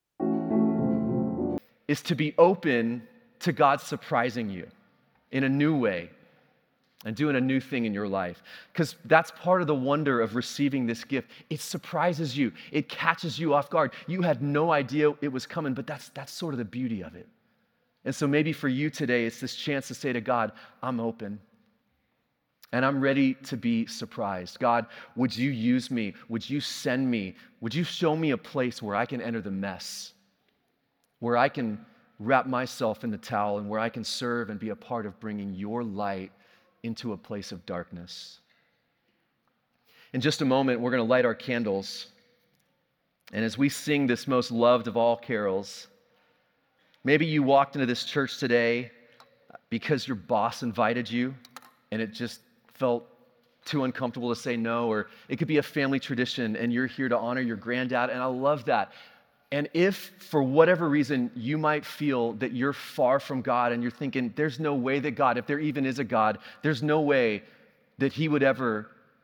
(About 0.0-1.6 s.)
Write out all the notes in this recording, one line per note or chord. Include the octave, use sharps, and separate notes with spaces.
E3 A3 C#4 F#4
E3 A3 C#4 F#4
F2 C#3 F#3 A3 C4
F2 C#3 F#3 A3 C4
F#3 B3 D4 F4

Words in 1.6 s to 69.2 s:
is to be open to God surprising you in a new way and doing a new thing in your life. Because that's part of the wonder of receiving this gift. It surprises you, it catches you off guard. You had no idea it was coming, but that's, that's sort of the beauty of it. And so maybe for you today, it's this chance to say to God, I'm open. And I'm ready to be surprised. God, would you use me? Would you send me? Would you show me a place where I can enter the mess? Where I can wrap myself in the towel and where I can serve and be a part of bringing your light into a place of darkness. In just a moment, we're going to light our candles. And as we sing this most loved of all carols, maybe you walked into this church today because your boss invited you and it just felt too uncomfortable to say no, or it could be a family tradition and you're here to honor your granddad, and I love that. And if for whatever reason you might feel that you're far from God and you're thinking, there's no way that God, if there even is a God, there's no way that He would ever